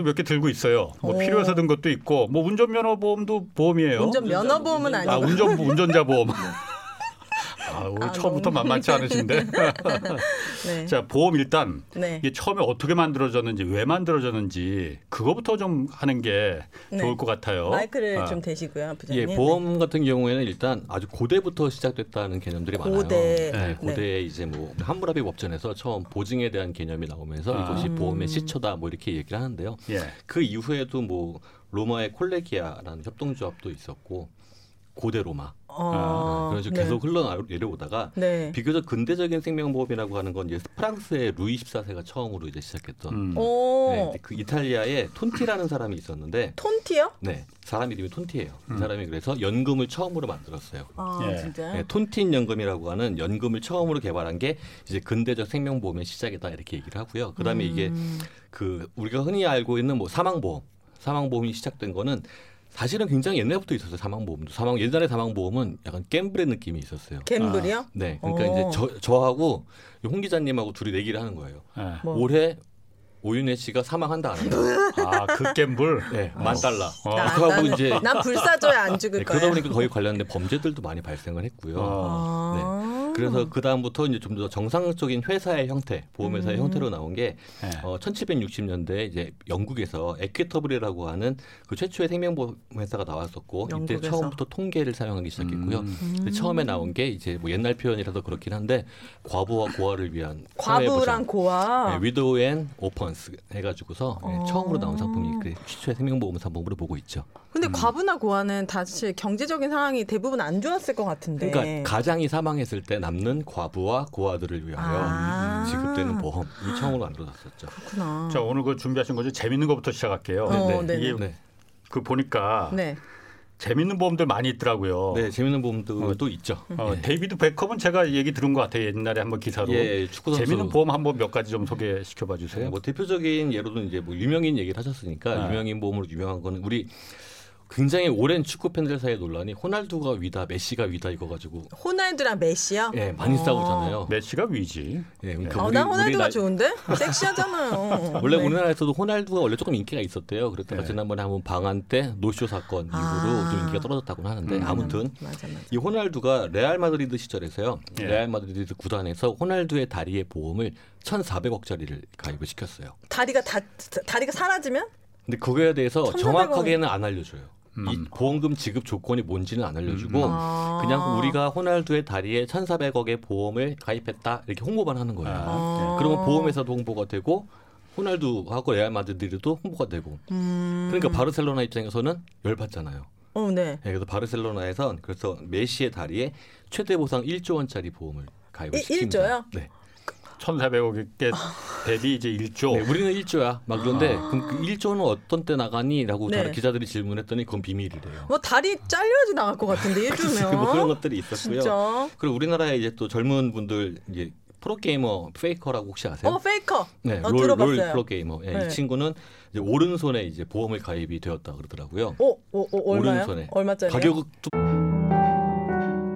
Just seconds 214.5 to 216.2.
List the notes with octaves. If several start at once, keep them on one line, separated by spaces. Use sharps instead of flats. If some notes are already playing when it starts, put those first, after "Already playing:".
E2 A4
D#3
G3
F#3 G4
F#3
F#3
G3 F#4
D#3